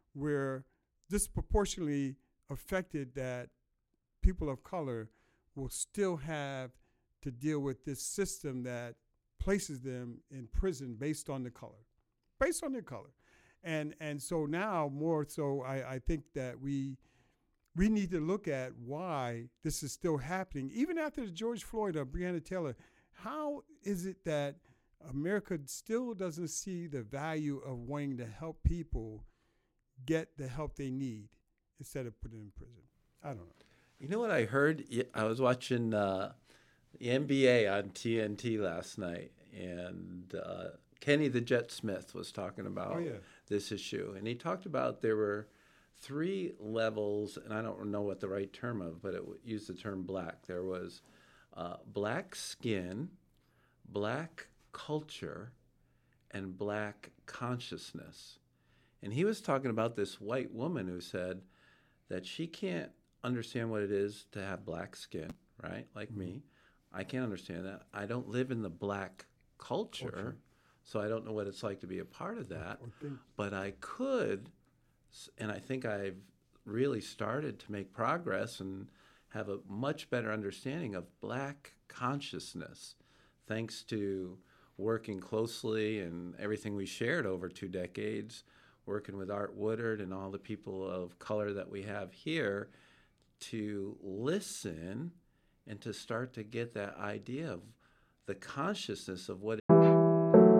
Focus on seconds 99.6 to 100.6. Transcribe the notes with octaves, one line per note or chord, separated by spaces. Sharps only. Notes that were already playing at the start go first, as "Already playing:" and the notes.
E3 G3
F#3 A3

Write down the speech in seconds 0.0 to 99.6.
we're disproportionately affected that people of color will still have to deal with this system that places them in prison based on the color, based on their color. And, and so now more so, I, I think that we, we need to look at why this is still happening, even after the George Floyd or Breonna Taylor. How is it that America still doesn't see the value of wanting to help people get the help they need instead of putting them in prison? I don't know. You know what I heard? I was watching uh, the NBA on TNT last night, and uh, Kenny the Jet Smith was talking about Oh, yeah. this issue, and he talked about there were three levels, and I don't know what the right term of, but it used the term black. There was uh, black skin, black culture, and black consciousness. And he was talking about this white woman who said that she can't understand what it is to have black skin, right? Like mm-hmm. me. I can't understand that. I don't live in the black culture, so I don't know what it's like to be a part of that. But I could, and I think I've really started to make progress and have a much better understanding of black consciousness thanks to working closely and everything we shared over two decades, working with Art Woodard and all the people of color that we have here to listen and to start to get that idea of the consciousness of what